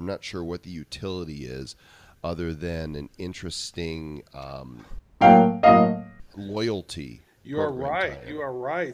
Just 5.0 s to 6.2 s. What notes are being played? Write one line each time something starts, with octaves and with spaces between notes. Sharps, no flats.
A2 F#3 A#3 F5 G5
A2 F#3 A#3 D#5 F5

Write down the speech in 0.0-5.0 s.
I'm not sure what the utility is other than an interesting um,